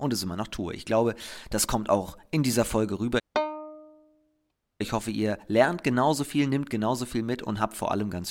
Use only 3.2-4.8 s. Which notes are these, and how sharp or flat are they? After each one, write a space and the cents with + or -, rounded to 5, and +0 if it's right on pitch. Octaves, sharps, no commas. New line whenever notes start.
D#4 -25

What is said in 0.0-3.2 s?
und es immer noch tue. Ich glaube, das kommt auch in dieser Folge rüber.